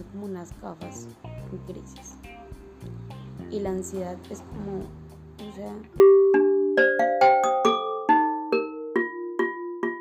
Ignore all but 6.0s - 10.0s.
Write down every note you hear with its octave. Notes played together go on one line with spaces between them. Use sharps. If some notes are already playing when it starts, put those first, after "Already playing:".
Already playing: G4
D4
C5 D5
F5
C5 G5
D#6
A4 D6
D#4
A#4
F4
F4
F4